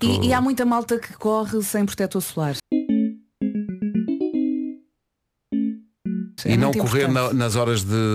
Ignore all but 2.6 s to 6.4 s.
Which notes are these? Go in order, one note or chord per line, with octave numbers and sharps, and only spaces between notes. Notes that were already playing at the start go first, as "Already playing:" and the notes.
C4 D#4
A3 C#4
G#3 C4
G#3
F#3
G#3
F#3 A3
C#4 E4
D#4 F#4
C4 D#4
A3 C#4
F#3 A3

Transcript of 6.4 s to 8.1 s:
É E não correr na- nas horas de